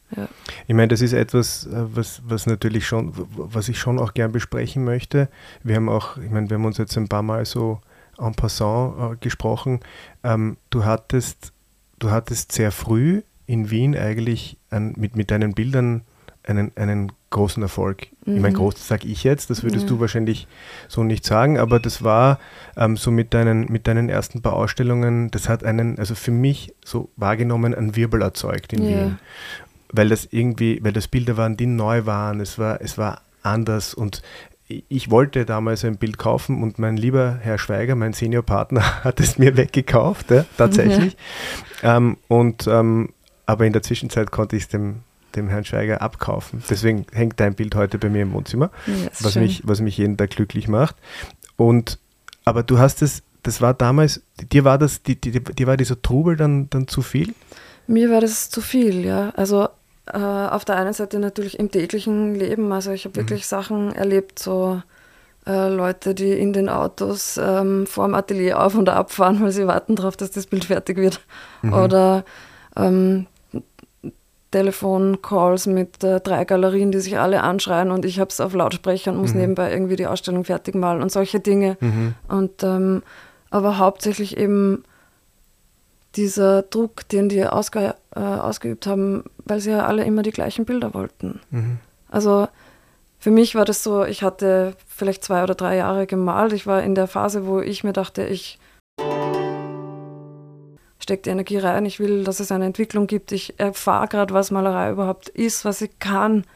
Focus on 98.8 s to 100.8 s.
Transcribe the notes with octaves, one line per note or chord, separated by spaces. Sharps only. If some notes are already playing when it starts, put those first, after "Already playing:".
D3 G3 B3 A4
G4
F#4
G4